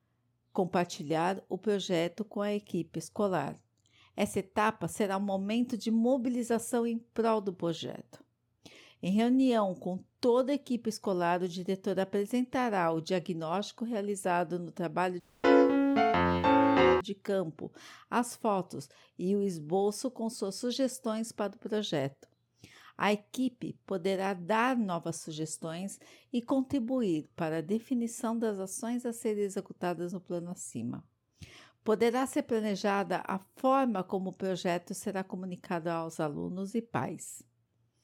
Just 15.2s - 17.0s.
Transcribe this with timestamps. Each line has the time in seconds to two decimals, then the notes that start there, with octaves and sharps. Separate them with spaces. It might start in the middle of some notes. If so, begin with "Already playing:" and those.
15.44 C#4 F4 A4 B4
15.69 C#4
15.96 A3 F5 F#5
16.14 F2
16.44 A2 C#4 C5 A5
16.76 E2 F#4 C5 A#5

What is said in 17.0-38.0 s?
de campo, as fotos e o esboço com suas sugestões para o projeto. A equipe poderá dar novas sugestões e contribuir para a definição das ações a serem executadas no plano acima. Poderá ser planejada a forma como o projeto será comunicado aos alunos e pais.